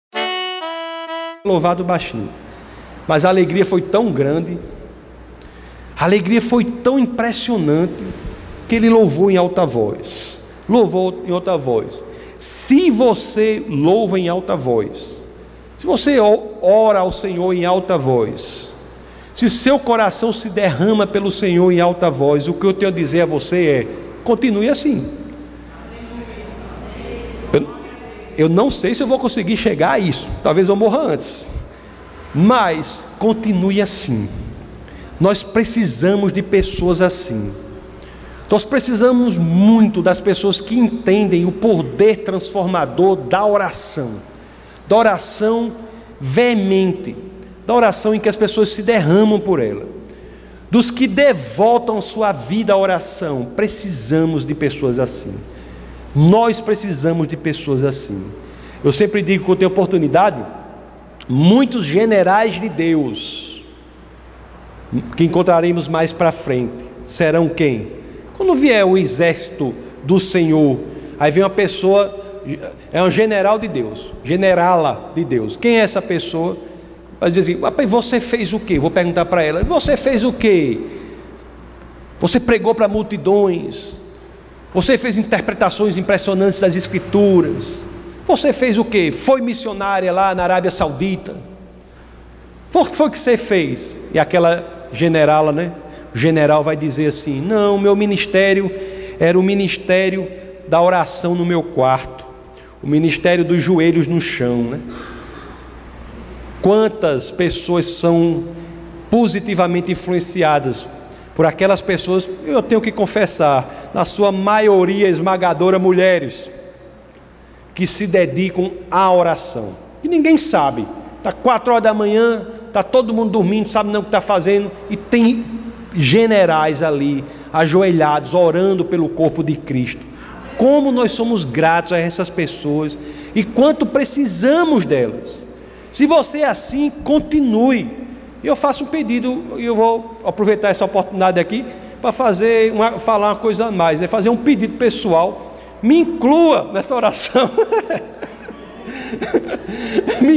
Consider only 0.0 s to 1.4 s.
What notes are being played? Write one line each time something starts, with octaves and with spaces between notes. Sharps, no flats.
A3 D4 F#4
E4
E4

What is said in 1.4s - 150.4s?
louvado baixinho. Mas a alegria foi tão grande, a alegria foi tão impressionante, que ele louvou em alta voz. Louvou em alta voz. Se você louva em alta voz, se você ora ao Senhor em alta voz, se seu coração se derrama pelo Senhor em alta voz, o que eu tenho a dizer a você é: continue assim. Eu, eu não sei se eu vou conseguir chegar a isso, talvez eu morra antes. Mas continue assim. Nós precisamos de pessoas assim. Nós precisamos muito das pessoas que entendem o poder transformador da oração, da oração veemente, da oração em que as pessoas se derramam por ela, dos que devotam sua vida à oração. Precisamos de pessoas assim. Nós precisamos de pessoas assim. Eu sempre digo que eu tenho oportunidade muitos generais de Deus, que encontraremos mais para frente, serão quem? Quando vier o exército do Senhor, aí vem uma pessoa, é um general de Deus, generala de Deus. Quem é essa pessoa? Vai dizer assim, você fez o quê? Vou perguntar para ela, você fez o quê? Você pregou para multidões, você fez interpretações impressionantes das Escrituras, você fez o quê? Foi missionária lá na Arábia Saudita? O que foi que você fez? E aquela generala, né? O general vai dizer assim: Não, meu ministério era o ministério da oração no meu quarto, o ministério dos joelhos no chão, né? Quantas pessoas são positivamente influenciadas por aquelas pessoas, eu tenho que confessar, na sua maioria esmagadora, mulheres que se dedicam à oração. E ninguém sabe. Está quatro horas da manhã, está todo mundo dormindo, sabe não o que está fazendo, e tem generais ali, ajoelhados, orando pelo corpo de Cristo. Como nós somos gratos a essas pessoas e quanto precisamos delas. Se você é assim, continue. E eu faço um pedido, e eu vou aproveitar essa oportunidade aqui para fazer uma, falar uma coisa a mais, é fazer um pedido pessoal me inclua nessa oração. me